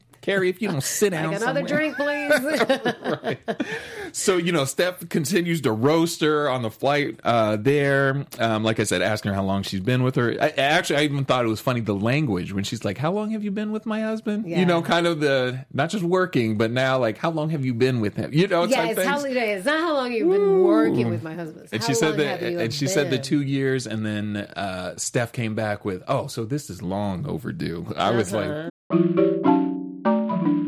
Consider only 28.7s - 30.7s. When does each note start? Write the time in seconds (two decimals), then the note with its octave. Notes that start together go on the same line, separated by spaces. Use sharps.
28.90 E3 F#3 E4 F4
29.17 E4 F#4 G4 C#5 D5
29.44 F#3 C#4 D#4 F#4 F5 A5
30.05 A3 F#4 D5 A#5 D6
30.29 E3 F#3 B5
30.42 D4 E4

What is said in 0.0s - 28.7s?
carrie if you don't sit down Like another somewhere." drink, please. So you know, Steph continues to roast her on the flight uh, there. Um, like I said, asking her how long she's been with her. I, actually, I even thought it was funny the language when she's like, "How long have you been with my husband?" Yeah. You know, kind of the not just working, but now like, "How long have you been with him?" You know, yeah, it's how it's not how long you've been working with my husband. It's and she said that, and she said the two years, and then uh, Steph came back with, "Oh, so this is long overdue." I was like, Uh-huh.